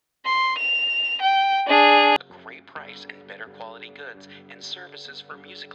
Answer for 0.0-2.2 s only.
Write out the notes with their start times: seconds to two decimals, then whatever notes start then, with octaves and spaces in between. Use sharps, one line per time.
0.25 C6
0.58 F7
1.21 G5
1.67 D4 G#4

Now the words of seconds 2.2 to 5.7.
a great price and better quality goods and services for music